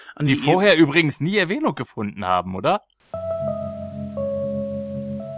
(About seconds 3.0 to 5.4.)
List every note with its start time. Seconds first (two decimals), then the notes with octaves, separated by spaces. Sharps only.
3.14 F#2 E5
3.31 E5
3.40 C#3 G#3
3.48 D#5
3.65 F#2
3.91 C#3 G#3
4.17 F#2 C#5
4.43 C#3 G#3
4.69 F#2
4.95 C#3 G#3
5.20 E5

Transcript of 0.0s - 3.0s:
an Die die, vorher übrigens nie Erwähnung gefunden haben, oder?